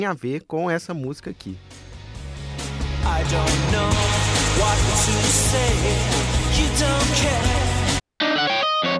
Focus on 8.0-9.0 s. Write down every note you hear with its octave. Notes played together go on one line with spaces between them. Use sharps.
D4 D#4
D3 F#5
C#5 G5
D#5
F2 C#5